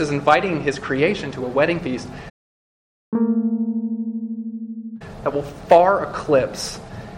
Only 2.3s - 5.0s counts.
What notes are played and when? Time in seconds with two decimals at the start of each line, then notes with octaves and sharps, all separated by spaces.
3.13 A3 A#3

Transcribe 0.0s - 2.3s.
is inviting his creation to a wedding feast